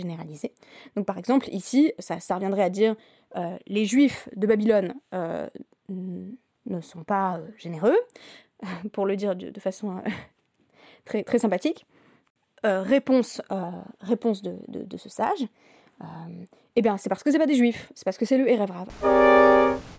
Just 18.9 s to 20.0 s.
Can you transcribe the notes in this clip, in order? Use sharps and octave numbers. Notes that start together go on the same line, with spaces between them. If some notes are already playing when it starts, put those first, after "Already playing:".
C4 G4 G#4 A#4 C#5 D5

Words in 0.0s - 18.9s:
généraliser. Donc par exemple, ici, ça reviendrait à dire les juifs de Babylone ne sont pas euh, généreux, pour le dire de, façon euh, très, très sympathique. Euh, réponse, réponse de, ce sage, eh bien c'est parce que c'est pas des juifs, c'est parce que c'est le Erevrav.